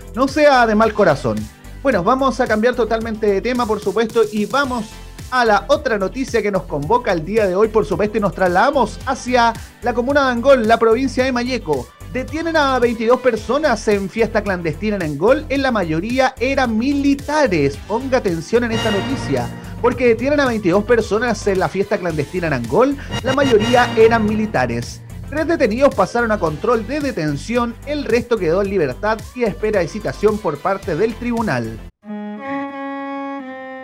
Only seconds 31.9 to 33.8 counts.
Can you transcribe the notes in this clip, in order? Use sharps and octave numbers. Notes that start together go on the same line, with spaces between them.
G#3
C#4
C#4
C4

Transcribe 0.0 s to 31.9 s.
no sea de mal corazón. Bueno, vamos a cambiar totalmente de tema, por supuesto, y vamos a la otra noticia que nos convoca el día de hoy, por supuesto, y nos trasladamos hacia la comuna de Angol, la provincia de Mayeco. Detienen a 22 personas en fiesta clandestina en Angol, en la mayoría eran militares. Ponga atención en esta noticia, porque detienen a 22 personas en la fiesta clandestina en Angol, la mayoría eran militares. Tres detenidos pasaron a control de detención, el resto quedó en libertad y espera de citación por parte del tribunal.